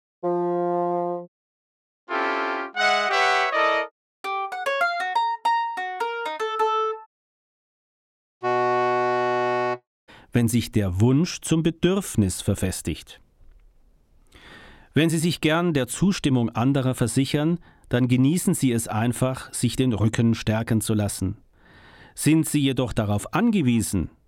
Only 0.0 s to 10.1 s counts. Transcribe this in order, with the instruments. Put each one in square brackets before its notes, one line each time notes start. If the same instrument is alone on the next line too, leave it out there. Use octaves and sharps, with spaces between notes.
[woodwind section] F3
[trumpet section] C4 C#4 E4 F4 G4 A4
G#3 D#5 E5 F#5
G4 B4 C#5 E5 F#5
E4 A4 A#4 D5 D#5
[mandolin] G4
F#5
C#5
F5
F#4
A#5
A#5
F#4
A#4
D#4
A4
A4
[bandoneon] B2 F#4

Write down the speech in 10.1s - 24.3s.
wenn sich der Wunsch zum Bedürfnis verfestigt. Wenn Sie sich gern der Zustimmung anderer versichern, dann genießen Sie es einfach, sich den Rücken stärken zu lassen. Sind Sie jedoch darauf angewiesen,